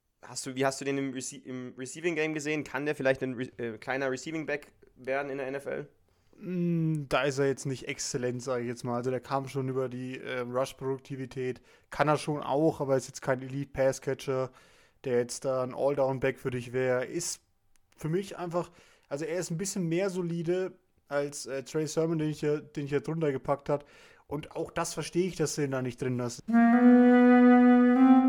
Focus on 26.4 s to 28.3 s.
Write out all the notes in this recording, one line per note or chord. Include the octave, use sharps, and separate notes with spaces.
A3
A#3
B3
C4